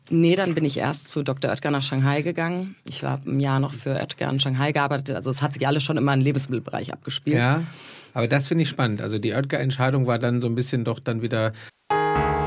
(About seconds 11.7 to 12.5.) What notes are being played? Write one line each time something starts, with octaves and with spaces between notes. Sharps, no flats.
D#3 G#4
D2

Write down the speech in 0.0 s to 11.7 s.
Nee, dann bin ich erst zu Dr. Oetker nach Shanghai gegangen. Ich war ein Jahr noch für Oetker in Shanghai gearbeitet. Also es hat sich alles schon immer im Lebensmittelbereich abgespielt. Ja. Aber das finde ich spannend. Also die Oetker-Entscheidung war dann so ein bisschen doch dann wieder